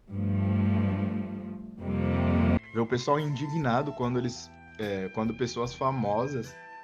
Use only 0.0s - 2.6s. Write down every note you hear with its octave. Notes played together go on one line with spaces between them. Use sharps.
G2 F3 A3
F2 C3 G3 A#3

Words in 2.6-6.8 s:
Ver o pessoal indignado quando eles. É, quando pessoas famosas